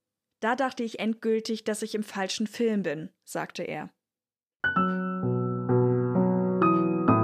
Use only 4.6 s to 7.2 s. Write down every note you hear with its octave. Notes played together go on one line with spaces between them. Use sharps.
F#6
F#3 E6
B2
B2
F#3
E3 D#6
A2 D#6